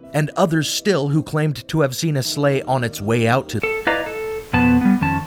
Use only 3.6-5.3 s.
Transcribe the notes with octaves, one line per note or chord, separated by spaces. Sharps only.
A4
E4 B4 D5 D#5 F5 A#5
A4
F2 B2 B3 B4 A5
G3 B3
F2 D#3 C#4 A5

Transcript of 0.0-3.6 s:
and others still who claimed to have seen a sleigh on its way out to